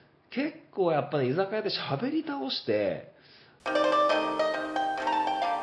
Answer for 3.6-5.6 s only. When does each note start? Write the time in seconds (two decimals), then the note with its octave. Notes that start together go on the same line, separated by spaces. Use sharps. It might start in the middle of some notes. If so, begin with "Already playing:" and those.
3.66 C3 D#3
3.75 D5
3.84 C5
3.92 D5
4.09 C3 D#3 A3 D#5
4.39 D#5
4.54 C3 D#3
4.76 G5
4.97 C3 D#3 A3
5.07 A#5
5.12 A5
5.27 G5
5.42 D3 G3 A#3 F5